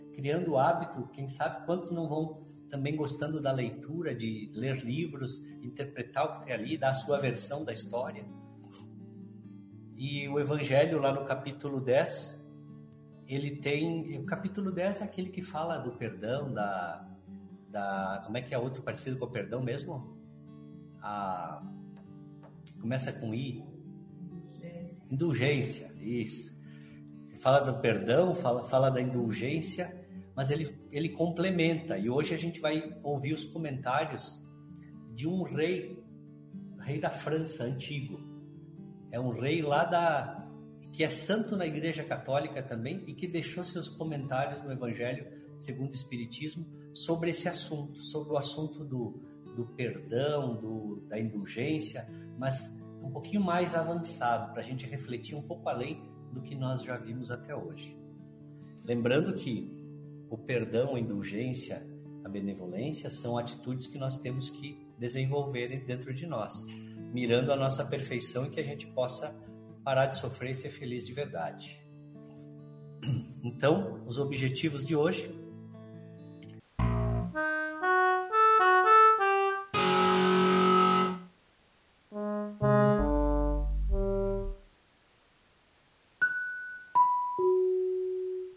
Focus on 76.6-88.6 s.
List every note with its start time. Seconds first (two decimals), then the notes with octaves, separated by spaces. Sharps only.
76.79 A#1
77.35 D#4
77.82 F#4
78.32 A4
78.60 F#4
78.85 A4
79.20 G4
79.74 F#3 G#4
82.13 G#3
82.62 C3 G#3
82.99 G1 D3
83.91 D1 G3
86.22 F#6
86.95 B5
87.39 F#4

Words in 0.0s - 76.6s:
criando o hábito, quem sabe quantos não vão também gostando da leitura, de ler livros, interpretar o que tem ali, dar a sua versão da história. E o Evangelho, lá no capítulo 10, ele tem. O capítulo 10 é aquele que fala do perdão, da. da como é que é outro parecido com o perdão mesmo? A, começa com I. Indulgência. Indulgência, isso fala do perdão, fala, fala da indulgência, mas ele, ele complementa. E hoje a gente vai ouvir os comentários de um rei, rei da França antigo. É um rei lá da que é santo na Igreja Católica também e que deixou seus comentários no Evangelho segundo o Espiritismo sobre esse assunto, sobre o assunto do, do perdão, do, da indulgência, mas um pouquinho mais avançado, para a gente refletir um pouco além do que nós já vimos até hoje. Lembrando que o perdão, a indulgência, a benevolência são atitudes que nós temos que desenvolver dentro de nós, mirando a nossa perfeição e que a gente possa parar de sofrer e ser feliz de verdade. Então, os objetivos de hoje.